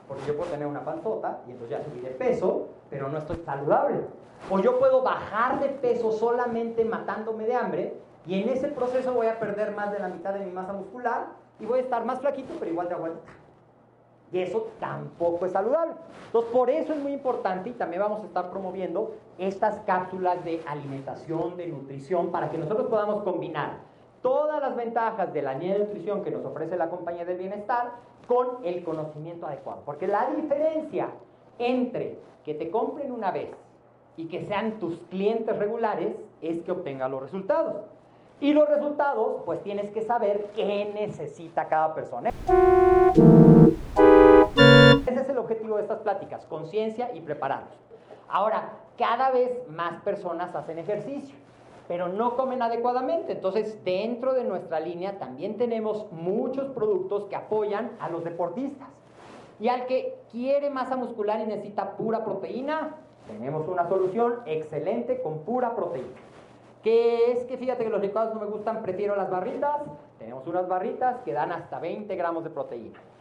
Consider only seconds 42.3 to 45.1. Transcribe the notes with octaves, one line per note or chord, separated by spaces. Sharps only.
F4 F#4
D#3 E3 F#3 A3 A#3
D#4 G4 G#4 B4
C#3 A#3 B4 C#5 F6 A6